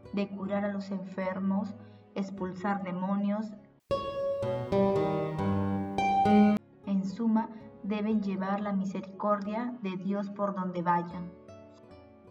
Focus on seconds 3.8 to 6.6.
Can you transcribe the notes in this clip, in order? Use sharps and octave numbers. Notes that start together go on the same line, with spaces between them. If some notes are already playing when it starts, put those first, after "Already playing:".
C#5
B2
G3
D#3
G2
G5
G#3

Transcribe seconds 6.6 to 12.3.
en suma, deben llevar la misericordia de Dios por donde vayan.